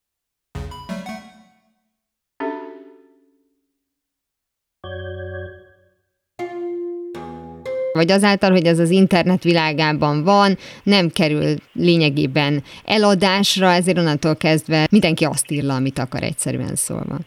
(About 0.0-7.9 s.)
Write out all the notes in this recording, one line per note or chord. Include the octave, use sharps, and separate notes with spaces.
B1 E2 C#3
B5
F#3 G3 A3
A3 F#5
C#4 D4 F#4 G4 A4 E5
F#2 F#4 C#5 D5 G6 G#6
F4
E2
C4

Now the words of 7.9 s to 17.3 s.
Vagy azáltal, hogy ez az internet világában van, nem kerül lényegében eladásra, ezért onnantól kezdve mindenki azt írja, amit akar egyszerűen szólva.